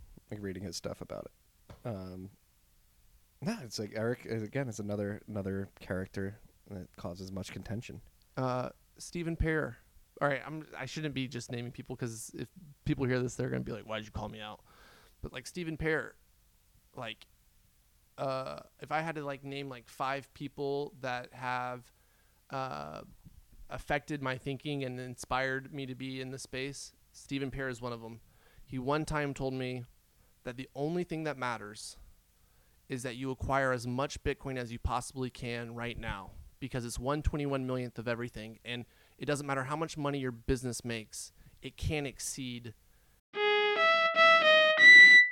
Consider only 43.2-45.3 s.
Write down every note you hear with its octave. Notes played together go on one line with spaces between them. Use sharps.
G#4
E5
E5
D#5
B6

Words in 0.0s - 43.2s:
like reading his stuff about it. Um, no, it's like Eric again. is another another character that causes much contention. Uh, Stephen Pair. All right, I'm. I shouldn't be just naming people because if people hear this, they're gonna be like, "Why'd you call me out?" But like Stephen Pair, like, uh, if I had to like name like five people that have, uh, affected my thinking and inspired me to be in the space, Stephen Pair is one of them. He one time told me that the only thing that matters is that you acquire as much Bitcoin as you possibly can right now because it's 121 millionth of everything. And it doesn't matter how much money your business makes, it can't exceed